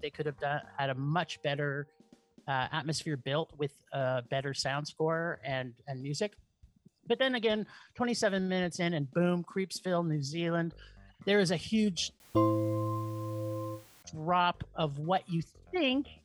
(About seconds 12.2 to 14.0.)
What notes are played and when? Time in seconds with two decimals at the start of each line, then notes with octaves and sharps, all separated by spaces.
12.35 A2 E4 C5 C6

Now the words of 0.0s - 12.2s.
they could have done had a much better uh, atmosphere built with a better sound score and and music. But then again, 27 minutes in, and boom, Creepsville, New Zealand. There is a huge